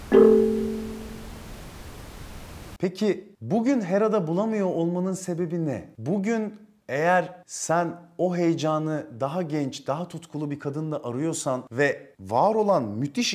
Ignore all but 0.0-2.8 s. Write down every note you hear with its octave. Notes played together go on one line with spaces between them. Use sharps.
A3 C4 G4 A4 A#4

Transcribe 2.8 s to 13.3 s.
Peki bugün Hera'da bulamıyor olmanın sebebi ne? Bugün eğer sen o heyecanı daha genç, daha tutkulu bir kadında arıyorsan ve var olan müthiş